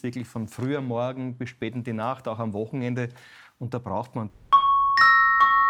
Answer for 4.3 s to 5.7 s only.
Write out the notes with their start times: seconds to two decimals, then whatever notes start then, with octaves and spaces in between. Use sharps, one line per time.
4.53 C#6
4.97 E6 A#6
5.41 C#6